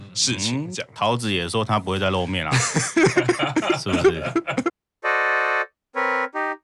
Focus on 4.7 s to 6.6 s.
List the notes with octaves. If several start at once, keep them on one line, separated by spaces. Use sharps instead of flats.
F#4 A4 C5 D5 D#5
C4 A#4 B4 C#5
D#4 G4